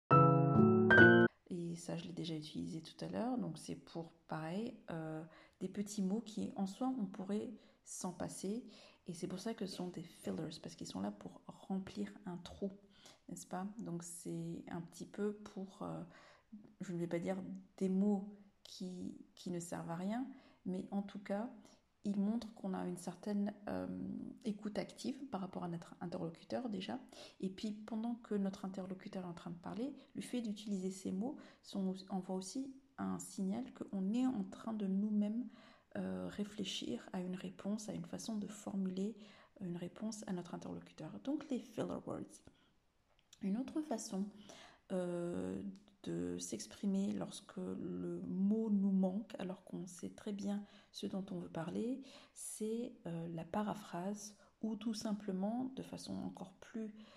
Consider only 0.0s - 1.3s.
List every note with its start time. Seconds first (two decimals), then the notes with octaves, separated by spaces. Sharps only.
0.11 C#3 E3 E6
0.54 A2 F#3
0.91 G6
0.97 A#2 F3 F#6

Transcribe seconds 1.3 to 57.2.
Et ça, je l'ai déjà utilisé tout à l'heure. Donc c'est pour, pareil, euh, des petits mots qui, en soi, on pourrait s'en passer. Et c'est pour ça que ce sont des fillers, parce qu'ils sont là pour remplir un trou, n'est-ce pas? Donc c'est un petit peu pour, euh, je ne vais pas dire des mots qui, ne servent à rien, mais en tout cas, il montre qu'on a une certaine euh, écoute active par rapport à notre interlocuteur déjà. Et puis pendant que notre interlocuteur est en train de parler, le fait d'utiliser ces mots envoie aussi un signal qu'on est en train de nous-mêmes euh, réfléchir à une réponse, à une façon de formuler une réponse à notre interlocuteur. Donc les filler words. Une autre façon euh, de s'exprimer lorsque le mot nous manque, alors qu'on sait très bien ce dont on veut parler, c'est euh, la paraphrase ou tout simplement, de façon encore plus